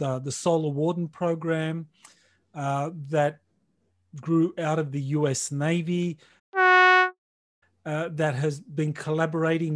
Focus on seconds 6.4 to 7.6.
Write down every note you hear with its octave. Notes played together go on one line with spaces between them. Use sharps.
F#4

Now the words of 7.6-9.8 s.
uh, that has been collaborating